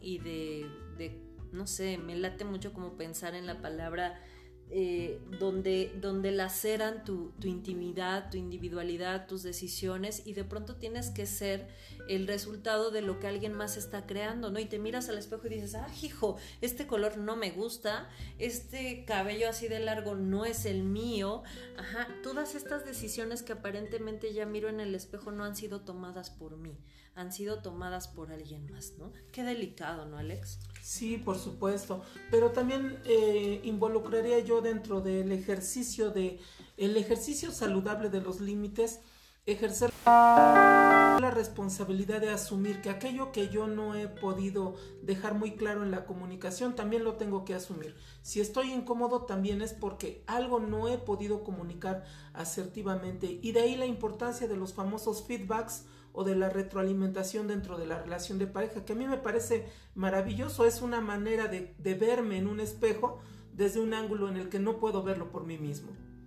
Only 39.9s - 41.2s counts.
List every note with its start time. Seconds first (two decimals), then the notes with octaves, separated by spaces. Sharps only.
40.06 A#3
40.37 D3
40.55 G4
40.90 E5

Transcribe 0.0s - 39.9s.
y de, de, no sé, me late mucho como pensar en la palabra eh, donde, donde laceran tu, tu, intimidad, tu individualidad, tus decisiones y de pronto tienes que ser el resultado de lo que alguien más está creando, ¿no? Y te miras al espejo y dices, ah, hijo, este color no me gusta, este cabello así de largo no es el mío, ajá, todas estas decisiones que aparentemente ya miro en el espejo no han sido tomadas por mí, han sido tomadas por alguien más, ¿no? Qué delicado, ¿no, Alex? Sí, por supuesto, pero también eh, involucraría yo dentro del ejercicio de el ejercicio saludable de los límites ejercer